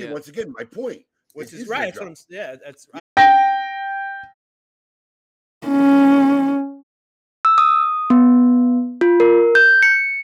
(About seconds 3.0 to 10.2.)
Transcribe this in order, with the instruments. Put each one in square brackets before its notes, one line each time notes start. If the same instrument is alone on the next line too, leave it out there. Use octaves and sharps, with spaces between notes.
[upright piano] G5 A#6
[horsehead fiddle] C#4
[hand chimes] E6
D#6
B3
F4
A#4
G6
C#7